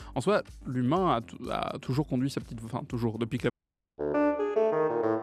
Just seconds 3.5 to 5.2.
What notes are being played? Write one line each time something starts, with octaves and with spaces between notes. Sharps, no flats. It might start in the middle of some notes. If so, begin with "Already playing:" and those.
D2
D4
G#4
A3
D#3
A#2
A2